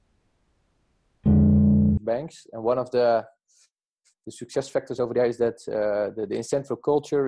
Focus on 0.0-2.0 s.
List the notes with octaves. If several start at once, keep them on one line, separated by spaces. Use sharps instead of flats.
F2 D3 G#3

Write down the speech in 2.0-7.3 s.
banks, and one of the the success factors over there is that uh, the, the Incentro culture